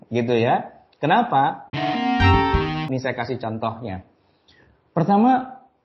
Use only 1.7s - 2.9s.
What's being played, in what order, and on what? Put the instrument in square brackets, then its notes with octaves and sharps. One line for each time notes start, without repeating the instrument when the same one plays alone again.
[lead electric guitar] D3 D#4 [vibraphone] D4 E5 F#5
[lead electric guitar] A#3 [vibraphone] C4 F#5
[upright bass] F#2 [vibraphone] G4 C#6 [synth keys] G5 A#5 E6
[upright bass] C#4 [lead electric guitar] A4
[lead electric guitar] D#3 [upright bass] B3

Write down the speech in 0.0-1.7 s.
gitu ya. Kenapa?